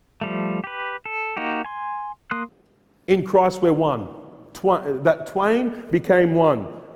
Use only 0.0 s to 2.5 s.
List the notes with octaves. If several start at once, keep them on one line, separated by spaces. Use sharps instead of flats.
F3 G3 A3
G4 B4
A4
A#3 D#4 F#4 G4
G#5 C6
A#3 C6 D#6 F#6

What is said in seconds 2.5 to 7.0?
In Christ, we're one. That twain became one.